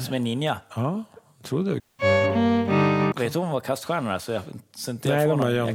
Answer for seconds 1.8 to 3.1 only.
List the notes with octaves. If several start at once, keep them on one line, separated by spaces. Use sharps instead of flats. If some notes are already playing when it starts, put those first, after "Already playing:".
G2 C#5
A#3
D3 G3 D#4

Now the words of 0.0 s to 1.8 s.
Som en ninja. Ja, trodde du.